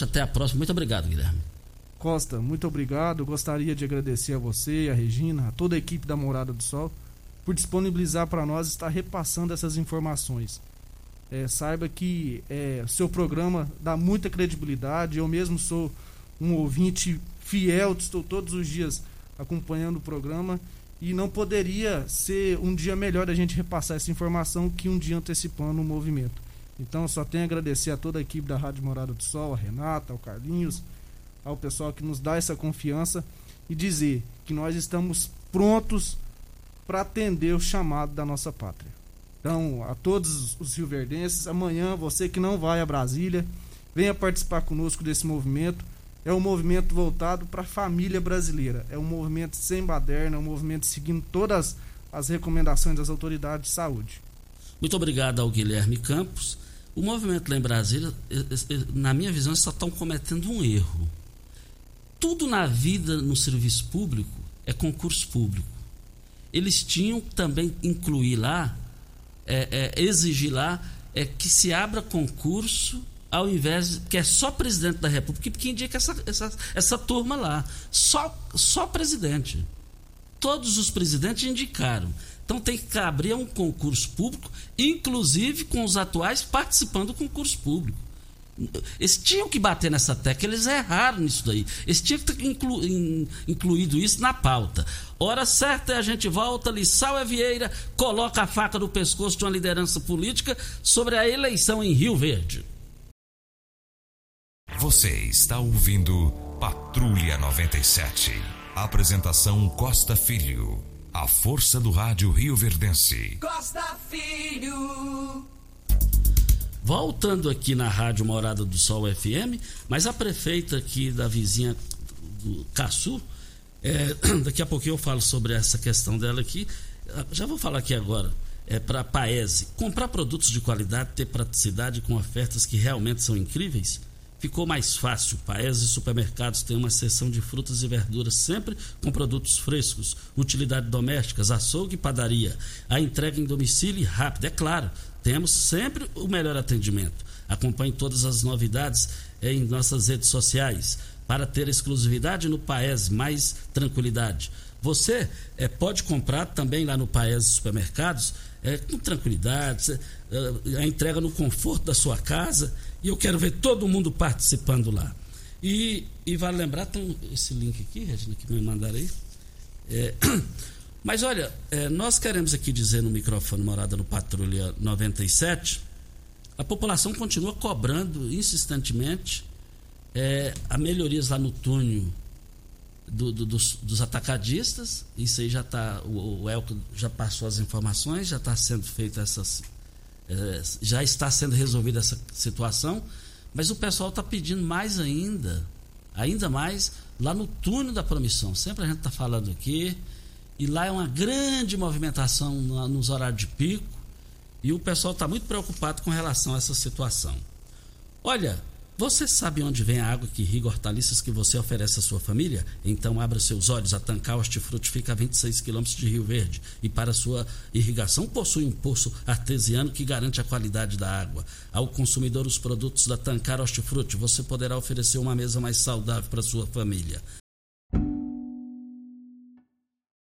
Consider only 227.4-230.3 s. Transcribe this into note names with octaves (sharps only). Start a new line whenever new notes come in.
B3 D4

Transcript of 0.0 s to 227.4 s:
Até a próxima. Muito obrigado, Guilherme. Costa, muito obrigado. Gostaria de agradecer a você, a Regina, a toda a equipe da Morada do Sol, por disponibilizar para nós estar repassando essas informações. É, saiba que é, seu programa dá muita credibilidade. Eu mesmo sou um ouvinte fiel, estou todos os dias acompanhando o programa e não poderia ser um dia melhor a gente repassar essa informação que um dia antecipando o movimento. Então só tenho a agradecer a toda a equipe da Rádio Morada do Sol, a Renata, ao Carlinhos, ao pessoal que nos dá essa confiança e dizer que nós estamos prontos para atender o chamado da nossa pátria. Então, a todos os rioverdenses, amanhã você que não vai a Brasília, venha participar conosco desse movimento é um movimento voltado para a família brasileira. É um movimento sem baderna, é um movimento seguindo todas as recomendações das autoridades de saúde. Muito obrigado ao Guilherme Campos. O movimento lá em Brasília, na minha visão, só estão cometendo um erro. Tudo na vida, no serviço público, é concurso público. Eles tinham também incluir lá, é, é, exigir lá, é que se abra concurso ao invés que é só presidente da República, porque indica essa, essa, essa turma lá. Só, só presidente. Todos os presidentes indicaram. Então tem que abrir um concurso público, inclusive com os atuais participando do concurso público. Eles tinham que bater nessa tecla, eles erraram nisso daí. Eles tinham que ter inclu, in, incluído isso na pauta. Hora certa é a gente volta, Lissau Vieira coloca a faca no pescoço de uma liderança política sobre a eleição em Rio Verde. Você está ouvindo Patrulha 97. Apresentação Costa Filho. A força do rádio Rio Verdense. Costa Filho. Voltando aqui na Rádio Morada do Sol FM, mas a prefeita aqui da vizinha do Caçu, é, daqui a pouquinho eu falo sobre essa questão dela aqui. Já vou falar aqui agora é, para a Paese. Comprar produtos de qualidade, ter praticidade com ofertas que realmente são incríveis ficou mais fácil. Paes e supermercados têm uma seção de frutas e verduras sempre com produtos frescos, utilidades domésticas, açougue e padaria. A entrega em domicílio rápida, é claro. Temos sempre o melhor atendimento. Acompanhe todas as novidades em nossas redes sociais para ter exclusividade no Paes, mais tranquilidade. Você é, pode comprar também lá no Paes Supermercados é, com tranquilidade, é, a entrega no conforto da sua casa e eu quero ver todo mundo participando lá. E, e vale lembrar, tem esse link aqui, Regina, que me mandaram aí. É, mas olha, é, nós queremos aqui dizer no microfone Morada no Patrulha 97, a população continua cobrando insistentemente é, a melhorias lá no túnel do, do, dos, dos, atacadistas. Isso aí já está. O, o Elco já passou as informações, já está sendo feita essas é, já está sendo resolvida essa situação, mas o pessoal está pedindo mais ainda, ainda mais, lá no túnel da promissão. Sempre a gente está falando aqui, e lá é uma grande movimentação nos horários de pico, e o pessoal está muito preocupado com relação a essa situação. Olha, Você sabe onde vem a água que irriga hortaliças que você oferece à sua família? Então abra seus olhos. A Tancar Hortifruti fica a 26 quilômetros de Rio Verde e para sua irrigação possui um poço artesiano que garante a qualidade da água. Ao consumidor os produtos da Tancar Hortifruti, você poderá oferecer uma mesa mais saudável para sua família.